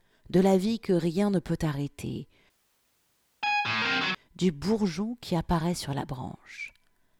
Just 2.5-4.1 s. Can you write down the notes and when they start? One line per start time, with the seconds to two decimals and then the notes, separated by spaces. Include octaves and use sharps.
3.43 G#5
3.66 A2
3.82 C4 A#4
4.01 F#3 F#4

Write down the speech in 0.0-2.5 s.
de la vie que rien ne peut arrêter,